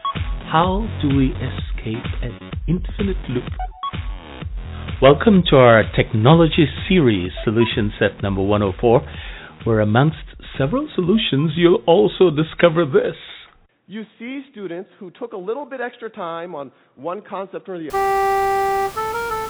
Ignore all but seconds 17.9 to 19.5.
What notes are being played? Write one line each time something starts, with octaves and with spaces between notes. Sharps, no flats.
G4
A4
A#4
A4